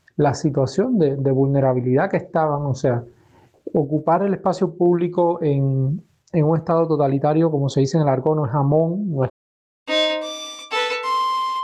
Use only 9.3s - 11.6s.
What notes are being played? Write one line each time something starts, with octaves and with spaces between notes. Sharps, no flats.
D#4 C5
D6
A4 B4
C6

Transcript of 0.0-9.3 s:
la situación de, vulnerabilidad que estaban, o sea, ocupar el espacio público en, en, un estado totalitario, como se dice en el argot, no es jamón, no es